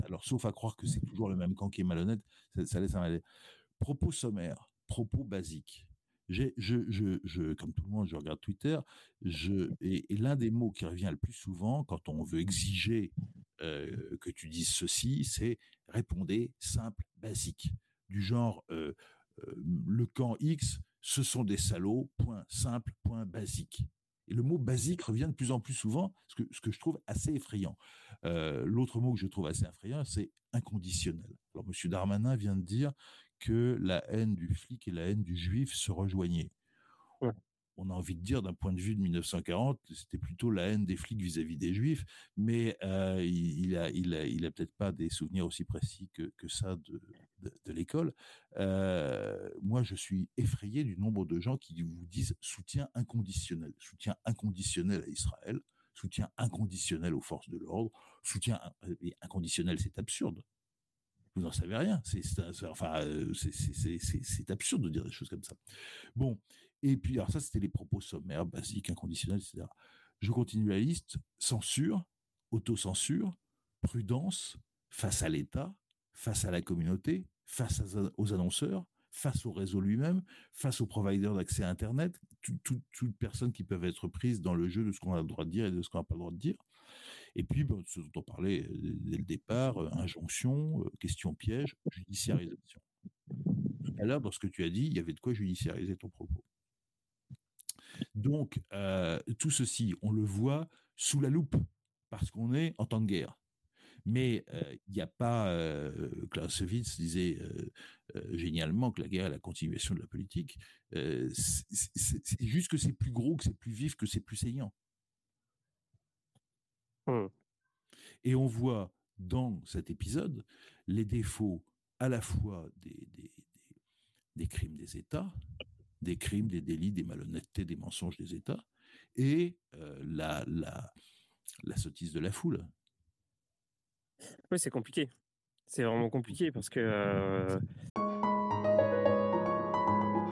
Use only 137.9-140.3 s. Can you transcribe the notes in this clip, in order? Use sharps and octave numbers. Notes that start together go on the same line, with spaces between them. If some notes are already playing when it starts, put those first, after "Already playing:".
G#3 C#6
G#3 B5
G#2 A#5
D#5
G#2 C#5
B4
G#2 C#5
F3 A#5
C#6
G#3
B5
G#2 B5
B5
F3 G#5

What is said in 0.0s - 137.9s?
Alors, sauf à croire que c'est toujours le même camp qui est malhonnête, ça, laisse un Propos sommaires, propos basiques. Je, je, je, comme tout le monde, je regarde Twitter, je, et, l'un des mots qui revient le plus souvent quand on veut exiger euh, que tu dises ceci, c'est répondez simple, basique, du genre euh, le camp X ce sont des salauds, point simple, point basique. Et le mot basique revient de plus en plus souvent, ce que, je trouve assez effrayant. Euh, l'autre mot que je trouve assez effrayant, c'est inconditionnel. Alors, M. Darmanin vient de dire que la haine du flic et la haine du juif se rejoignaient on a envie de dire d'un point de vue de 1940, c'était plutôt la haine des flics vis-à-vis des juifs, mais euh, il, a, il a, il a peut-être pas des souvenirs aussi précis que, que ça de, de, l'école. Euh, moi, je suis effrayé du nombre de gens qui vous disent soutien inconditionnel, soutien inconditionnel à Israël, soutien inconditionnel aux forces de l'ordre, soutien inconditionnel, c'est absurde vous n'en savez rien. C'est euh, c'est absurde de dire des choses comme ça. Bon, et puis alors ça, c'était les propos sommaires, basiques, inconditionnels, etc. Je continue la liste censure, autocensure, prudence face à l'État, face à la communauté, face aux annonceurs, face au réseau lui-même, face aux providers d'accès à Internet, toutes personnes qui peuvent être prises dans le jeu de ce qu'on a le droit de dire et de ce qu'on n'a pas le droit de dire. Et puis, ce dont on parlait euh, dès le départ, euh, injonction, euh, question piège, judiciarisation. L'heure, dans ce que tu as dit, il y avait de quoi judiciariser ton propos. Donc, tout ceci, on le voit sous la loupe, parce qu'on est en temps de guerre. Mais euh, il n'y a pas. Euh, Clausewitz disait euh, génialement que la guerre est la continuation de la politique. c'est juste que c'est plus gros, que c'est plus vif, que c'est plus saignant. Mmh. Et on voit dans cet épisode les défauts à la fois des, des, des, crimes des États, des crimes, des délits, des malhonnêtetés, des mensonges des États, et la, la, la sottise de la foule. Oui, c'est compliqué. C'est vraiment compliqué parce que euh,